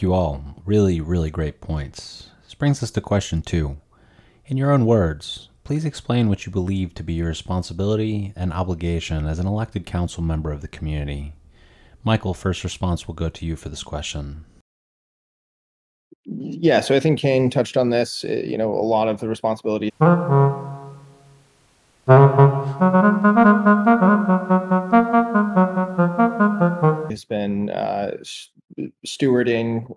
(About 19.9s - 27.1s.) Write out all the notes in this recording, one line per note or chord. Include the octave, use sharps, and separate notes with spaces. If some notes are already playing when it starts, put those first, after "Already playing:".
D#3
F3
C#3
C3
C#3
C#3
F#3
F#3
G#3
G#3
A#3
G#3
G#3
A#3
F#3
G#3
F#3
F#3
F#3
A#3
A#3
G#3
F#3
F#3
F3
A#3
G#3
F3
D#3